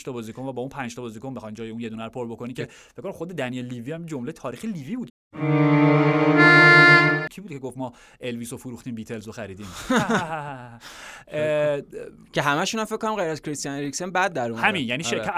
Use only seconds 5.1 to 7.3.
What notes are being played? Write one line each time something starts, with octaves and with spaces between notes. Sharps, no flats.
D3 D#3
F4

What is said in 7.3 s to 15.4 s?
کی بود که گفت ما الویس رو فروختیم بیتلز رو خریدیم؟ که همشون فکر کنم غیر از کریستیان اریکسن بعد در اون همین یعنی آره.